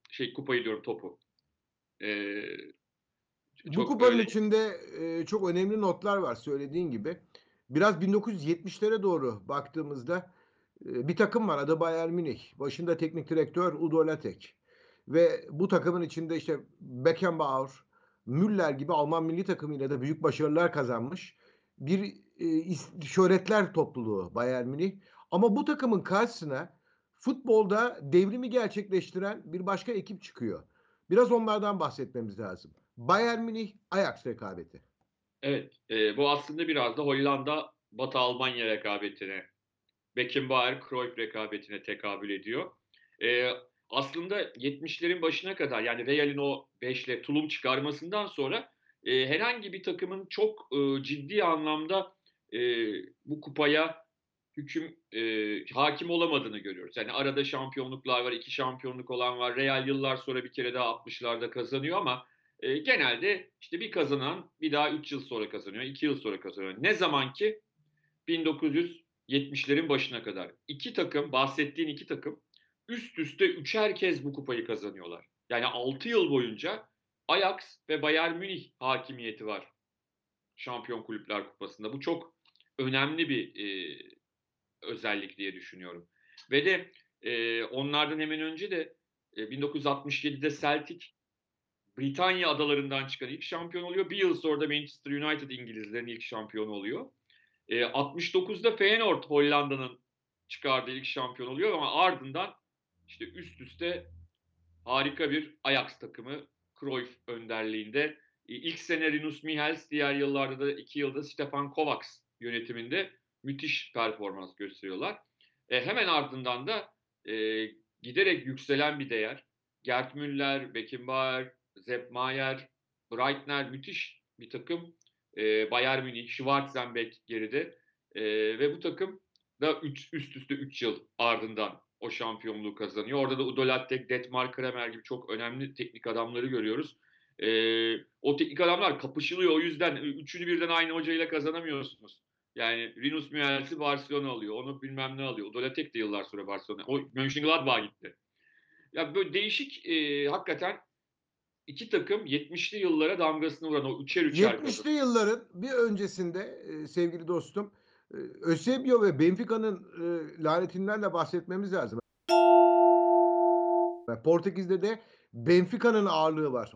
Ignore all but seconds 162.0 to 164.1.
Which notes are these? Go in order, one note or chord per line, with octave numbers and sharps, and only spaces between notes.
F4 E5 F5 A5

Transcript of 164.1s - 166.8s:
Yani Portekiz'de de Benfica'nın ağırlığı var.